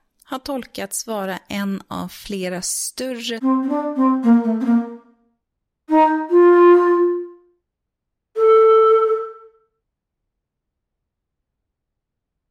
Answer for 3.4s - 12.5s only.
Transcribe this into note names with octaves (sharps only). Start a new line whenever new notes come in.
C4
C4
D4
C4
A#3
A3
C4
A#3
D#4
F4
A4